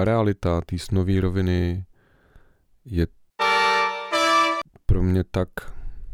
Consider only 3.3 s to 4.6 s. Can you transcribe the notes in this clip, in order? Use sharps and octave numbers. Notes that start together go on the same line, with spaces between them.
G3 A4 A#4 D5 A5
E4 D5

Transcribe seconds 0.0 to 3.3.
realita té snové roviny je